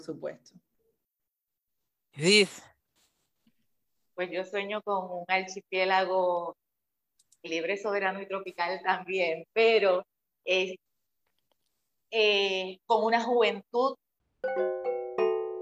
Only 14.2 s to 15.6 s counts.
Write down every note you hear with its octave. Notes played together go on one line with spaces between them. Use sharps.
C5 G5
F#4 C5 D#5
B4 G5
F#4 A4 E5 G5 A5 B5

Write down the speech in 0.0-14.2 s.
supuesto. Pues yo sueño con un archipiélago libre, soberano y tropical también, pero eh, con una juventud